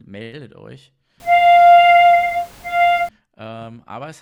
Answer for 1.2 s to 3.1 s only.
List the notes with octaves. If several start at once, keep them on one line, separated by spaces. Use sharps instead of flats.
F5
F5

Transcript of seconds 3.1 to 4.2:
Ähm, aber es